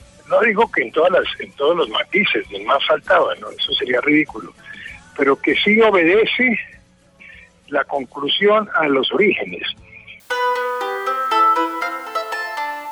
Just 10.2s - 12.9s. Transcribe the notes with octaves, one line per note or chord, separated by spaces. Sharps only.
B3 B4
B3
G4
C4
E4 A4
E4 B4
C4 F5
A4
E5
F4 A5
D4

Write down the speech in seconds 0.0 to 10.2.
No digo que en, todas las, en todos los matices, ni más faltaba, ¿no? eso sería ridículo, pero que sí obedece la conclusión a los orígenes.